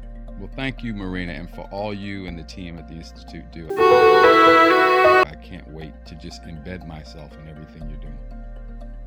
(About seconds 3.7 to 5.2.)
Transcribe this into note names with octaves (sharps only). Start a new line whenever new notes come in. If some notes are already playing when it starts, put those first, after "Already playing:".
Already playing: G4
F#4 A4
B4
A4
E4 B4
B4
F#4
D#5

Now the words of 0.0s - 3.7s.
Well thank you marina and for all you and the team at the institute do